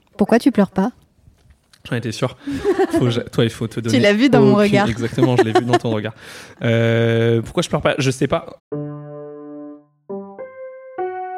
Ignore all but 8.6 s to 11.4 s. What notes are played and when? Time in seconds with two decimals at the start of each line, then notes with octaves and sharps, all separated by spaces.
8.72 D3
10.09 G3
10.39 C5
10.98 F#4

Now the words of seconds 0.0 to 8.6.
Pourquoi tu pleures pas? J'en étais sûr. toi, il faut te donner. Tu l'as vu dans mon regard. Exactement, je l'ai vu dans ton regard. Euh, pourquoi je pleure pas? Je sais pas.